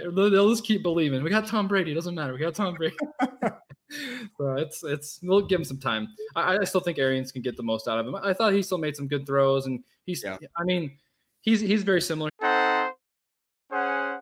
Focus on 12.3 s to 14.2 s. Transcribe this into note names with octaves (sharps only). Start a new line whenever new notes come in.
C4 D#4 A4 C5 F#5
C#4 G#4 C5 F#5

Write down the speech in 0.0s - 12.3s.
They'll, they'll, just keep believing. We got Tom Brady. It doesn't matter. We got Tom Brady. so it's it's we'll give him some time. I, I, still think Arians can get the most out of him. I thought he still made some good throws, and he's. Yeah. I mean, he's he's very similar.